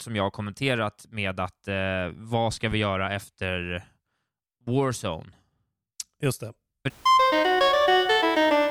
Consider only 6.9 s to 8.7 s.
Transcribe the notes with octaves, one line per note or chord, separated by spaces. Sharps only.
C6
C5
D#4
F#4
C#5
D5
F#4
A4
E4
D#4
D4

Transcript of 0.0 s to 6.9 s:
som jag har kommenterat med att eh, vad ska vi göra efter Warzone? Just det. För